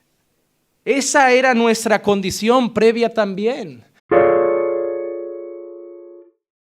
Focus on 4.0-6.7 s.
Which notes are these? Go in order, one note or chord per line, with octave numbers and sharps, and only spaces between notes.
F4 G#4 A4 C#5 D5 F5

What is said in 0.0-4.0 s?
Esa era nuestra condición previa también.